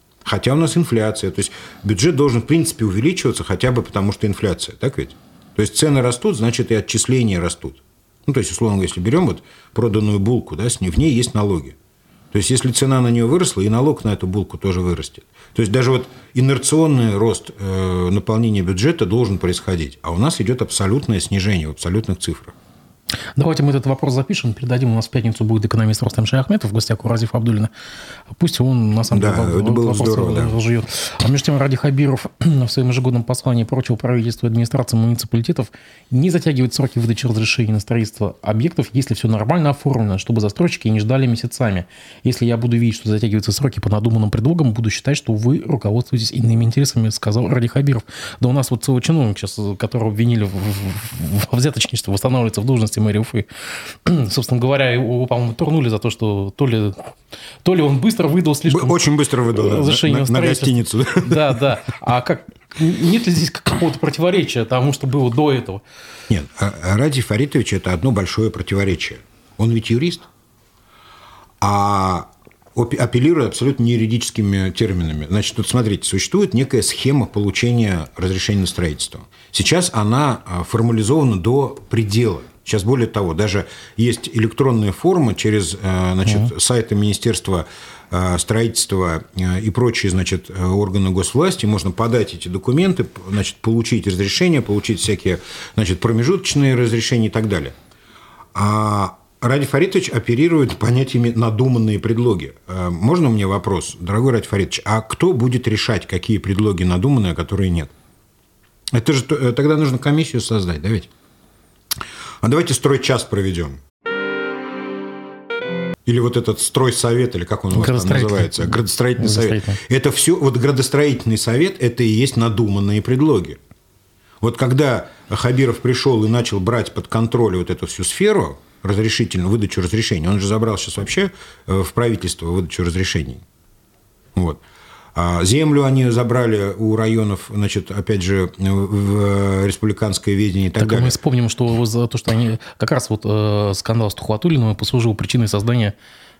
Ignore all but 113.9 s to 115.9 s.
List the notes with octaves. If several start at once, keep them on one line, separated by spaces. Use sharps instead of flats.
D3 G3 C4 A#4
A#4
C3 F3 B4